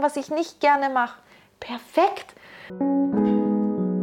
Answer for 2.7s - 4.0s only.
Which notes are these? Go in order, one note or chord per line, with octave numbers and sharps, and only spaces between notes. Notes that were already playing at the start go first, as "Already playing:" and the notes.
Already playing: F#3 B4
C#4
G#3 B3 D#4 G#4
G#3
F#3